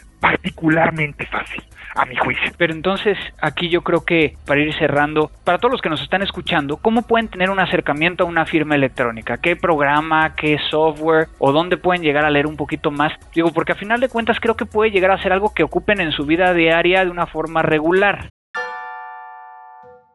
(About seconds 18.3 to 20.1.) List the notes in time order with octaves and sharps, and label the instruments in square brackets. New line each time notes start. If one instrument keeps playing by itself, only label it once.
[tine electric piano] B4 F#5 A5 D6 F6 A6